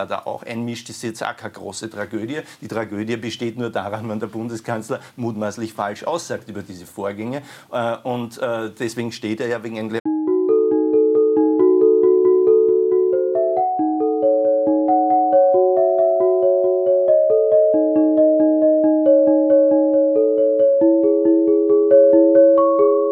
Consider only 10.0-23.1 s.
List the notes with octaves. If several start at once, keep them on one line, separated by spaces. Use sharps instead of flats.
D#4
F#4
A4
D#4
A4
A4
D#4
F#4
A4
F#4
F#4
A4
F#4
F#4
C5
E5
F#5
D#4
A4
C#5
C#5
D#4
F#5
F#5
C#5
F#4
E5
E5
F#4
C#5
F#4
C#5
D#5
A4
D#5
D#4
D#4
D#5
D#4
D#5
D#4
C#5
D#4
C#5
D#4
C#5
A4
C#5
C#5
E4
G#4
E4
G#4
G#4
C#5
E4
C#5
C#6
G#4